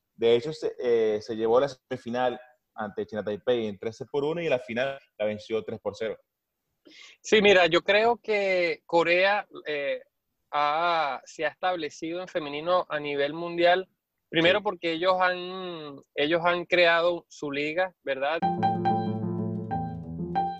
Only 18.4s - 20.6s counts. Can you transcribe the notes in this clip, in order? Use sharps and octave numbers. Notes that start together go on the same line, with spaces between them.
F3 G5
A2
G5
F3
A2 G5
A2
F3
A2
A2
E2 G5
E2
E2
F3
G5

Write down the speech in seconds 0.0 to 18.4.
de hecho, se, eh, se llevó la semifinal ante China Taipei en 13 por 1 y la final la venció 3 por 0. Sí, mira, yo creo que Corea eh, se ha establecido en femenino a nivel mundial Primero porque ellos han, ellos han creado su liga, ¿verdad?